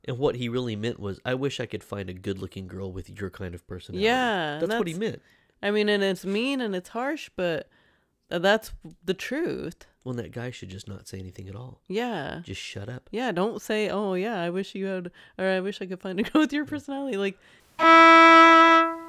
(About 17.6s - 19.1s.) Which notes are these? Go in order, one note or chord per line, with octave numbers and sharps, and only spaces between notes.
E4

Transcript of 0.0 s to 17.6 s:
And what he really meant was, I wish I could find a good looking girl with your kind of personality. Yeah, That's, what he meant. I mean, and it's mean and it's harsh, but that's the truth. Well, that guy should just not say anything at all. Yeah. Just shut up. Yeah, don't say, "Oh yeah, I wish you had," or "I wish I could find a girl with your personality." Like,